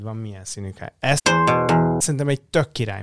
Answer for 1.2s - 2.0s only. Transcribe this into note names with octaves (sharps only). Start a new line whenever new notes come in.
E2 C5
B2
E2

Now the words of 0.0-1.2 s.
van, milyen színű kártyád. Ez